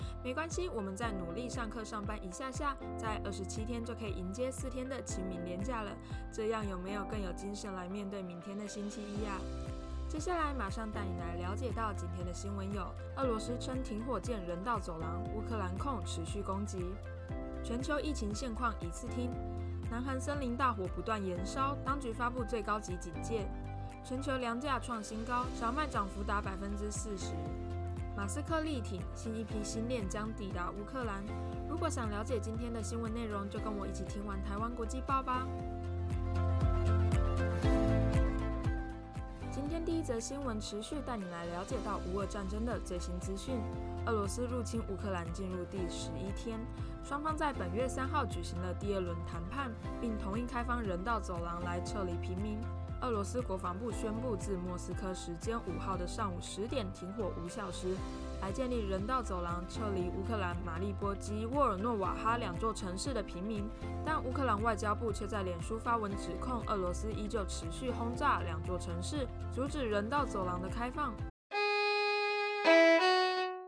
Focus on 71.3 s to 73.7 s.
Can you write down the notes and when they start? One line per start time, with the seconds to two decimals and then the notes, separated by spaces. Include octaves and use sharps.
71.53 G#4
72.64 E4
73.00 F#4